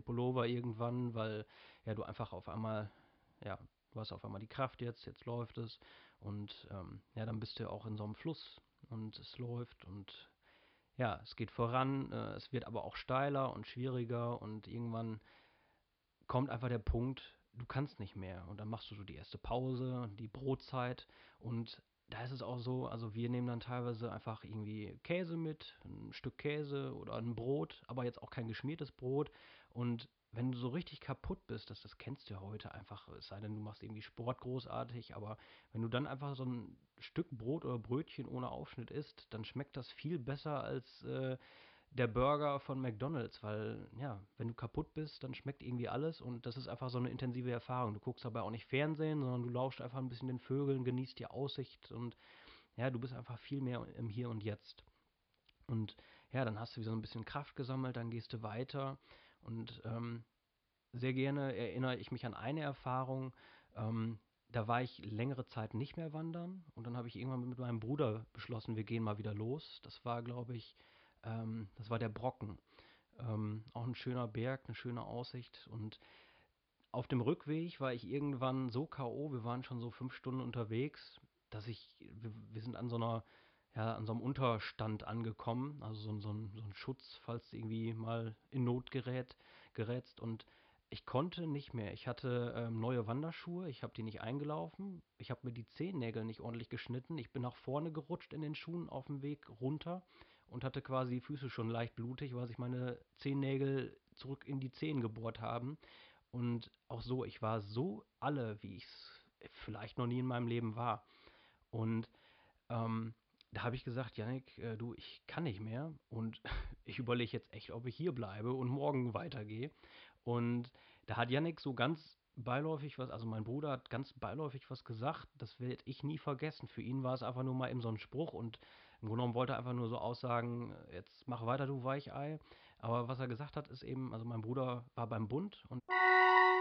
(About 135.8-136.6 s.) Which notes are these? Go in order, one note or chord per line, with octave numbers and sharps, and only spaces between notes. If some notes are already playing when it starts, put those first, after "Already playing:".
F#4 A#5 B5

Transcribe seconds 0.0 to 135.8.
Pullover irgendwann, weil ja, du einfach auf einmal, ja, du hast auf einmal die Kraft jetzt, jetzt läuft es. Und ähm, ja, dann bist du auch in so einem Fluss und es läuft und ja, es geht voran, äh, es wird aber auch steiler und schwieriger und irgendwann kommt einfach der Punkt, du kannst nicht mehr. Und dann machst du so die erste Pause, die Brotzeit und da ist es auch so, also wir nehmen dann teilweise einfach irgendwie Käse mit, ein Stück Käse oder ein Brot, aber jetzt auch kein geschmiertes Brot. Und wenn du so richtig kaputt bist, das, das kennst du ja heute einfach, es sei denn, du machst irgendwie Sport großartig, aber wenn du dann einfach so ein Stück Brot oder Brötchen ohne Aufschnitt isst, dann schmeckt das viel besser als äh, der Burger von McDonald's, weil ja, wenn du kaputt bist, dann schmeckt irgendwie alles und das ist einfach so eine intensive Erfahrung. Du guckst dabei auch nicht Fernsehen, sondern du lauschst einfach ein bisschen den Vögeln, genießt die Aussicht und ja, du bist einfach viel mehr im Hier und Jetzt. Und ja, dann hast du wieder so ein bisschen Kraft gesammelt, dann gehst du weiter und ähm, sehr gerne erinnere ich mich an eine Erfahrung, ähm, da war ich längere Zeit nicht mehr wandern und dann habe ich irgendwann mit meinem Bruder beschlossen, wir gehen mal wieder los. Das war, glaube ich, ähm, das war der Brocken. Ähm, auch ein schöner Berg, eine schöne Aussicht. Und auf dem Rückweg war ich irgendwann so K.O., wir waren schon so fünf Stunden unterwegs, dass ich, wir, wir sind an so einer, ja, an so einem Unterstand angekommen, also so, so, ein, so ein Schutz, falls irgendwie mal in Not gerät, gerätst. Und ich konnte nicht mehr. Ich hatte ähm, neue Wanderschuhe, ich habe die nicht eingelaufen, ich habe mir die Zehennägel nicht ordentlich geschnitten, ich bin nach vorne gerutscht in den Schuhen auf dem Weg runter und hatte quasi die Füße schon leicht blutig, weil sich meine Zehennägel zurück in die Zehen gebohrt haben. Und auch so, ich war so alle, wie ich es vielleicht noch nie in meinem Leben war. Und ähm, da habe ich gesagt, Janik, äh, du, ich kann nicht mehr und ich überlege jetzt echt, ob ich hier bleibe und morgen weitergehe. Und da hat Janik so ganz beiläufig was, also mein Bruder hat ganz beiläufig was gesagt, das werde ich nie vergessen. Für ihn war es einfach nur mal eben so ein Spruch und im Grunde genommen wollte er einfach nur so aussagen, jetzt mach weiter, du Weichei. Aber was er gesagt hat, ist eben, also mein Bruder war beim Bund und